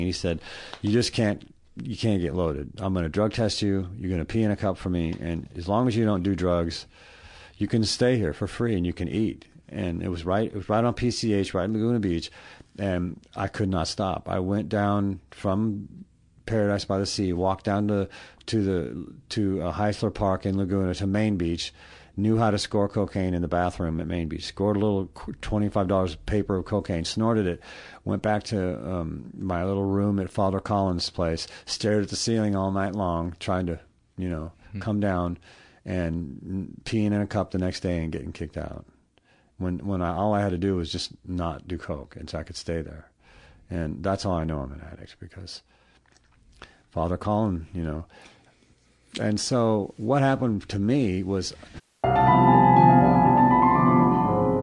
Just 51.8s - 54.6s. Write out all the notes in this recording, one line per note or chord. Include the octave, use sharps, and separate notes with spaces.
C2 F5
A5
C3 F3 B3 B5
G#5
C2 A5
G#5
C3 F3 B3 G#5
F5
C2 D5
G#5
C3 F3 B3 A5
A5
C2 B5
C6
C3 F3 B3 D6
C6
A1 B5
G#2 G#3 C4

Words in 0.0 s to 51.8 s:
he said, "You just can't you can't get loaded. I'm going to drug test you. You're going to pee in a cup for me, and as long as you don't do drugs, you can stay here for free and you can eat." And it was right. It was right on PCH, right in Laguna Beach, and I could not stop. I went down from Paradise by the Sea, walked down to to the to uh, Heisler Park in Laguna to Main Beach, knew how to score cocaine in the bathroom at Main Beach. Scored a little twenty-five dollars paper of cocaine, snorted it, went back to um, my little room at Father Collins' place, stared at the ceiling all night long, trying to, you know, mm-hmm. come down, and peeing in a cup the next day and getting kicked out. When when I, all I had to do was just not do coke, and so I could stay there, and that's how I know I'm an addict because Father Colin, you know and so what happened to me was